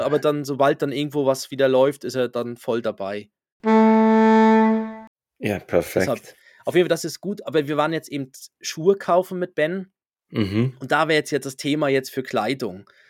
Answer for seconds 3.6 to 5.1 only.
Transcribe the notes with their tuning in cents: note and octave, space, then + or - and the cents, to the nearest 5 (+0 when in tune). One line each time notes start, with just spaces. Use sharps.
A3 +5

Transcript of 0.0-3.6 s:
aber dann, sobald dann irgendwo was wieder läuft, ist er dann voll dabei.